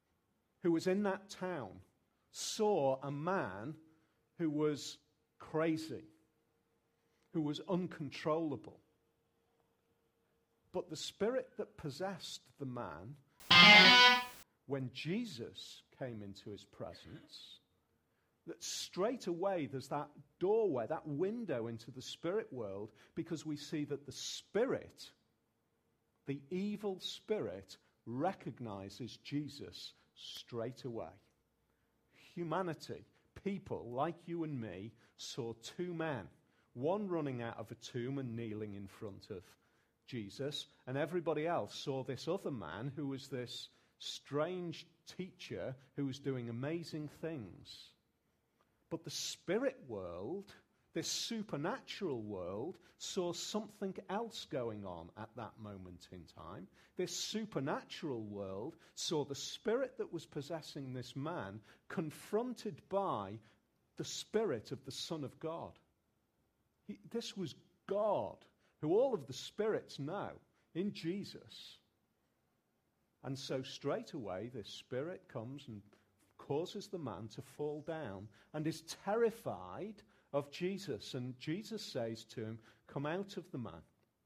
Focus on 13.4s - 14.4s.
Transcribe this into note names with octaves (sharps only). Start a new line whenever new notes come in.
F3
G#3
F#3
B3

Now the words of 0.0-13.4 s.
who was in that town saw a man who was crazy who was uncontrollable. But the spirit that possessed the man